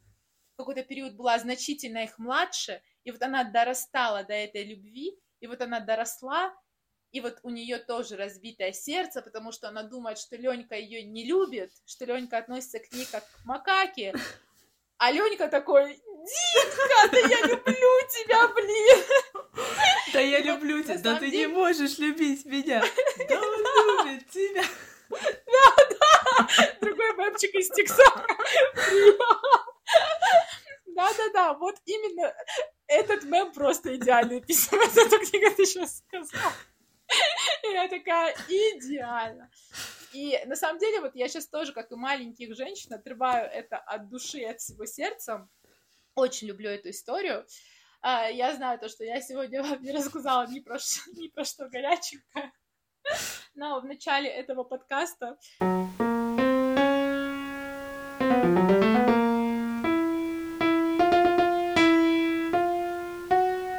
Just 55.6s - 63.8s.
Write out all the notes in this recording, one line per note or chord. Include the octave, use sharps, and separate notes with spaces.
F#3
A#3
C4
C#4
C4
B3
F3
F#3
G3
A3
B3
A#3
E4
E4
F4
F4
F4
F4
E4
F4
F#4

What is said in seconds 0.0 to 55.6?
в какой-то период была значительно их младше, и вот она дорастала до этой любви, и вот она доросла, и вот у нее тоже разбитое сердце, потому что она думает, что Ленька ее не любит, что Ленька относится к ней как к макаке. А Ленька такой, Динка, да я люблю тебя, блин. Да я люблю тебя, да ты не можешь любить меня. Да он любит тебя. Да, да, другой мальчик из Тиксока. Да-да-да, вот именно этот мем просто идеально описывает эту книгу, ты сейчас сказал. Я такая, идеально. И на самом деле, вот я сейчас тоже, как и маленьких женщин, отрываю это от души, от всего сердца. Очень люблю эту историю. А, я знаю то, что я сегодня вам не рассказала ни про, ни про что горяченькое. Но в начале этого подкаста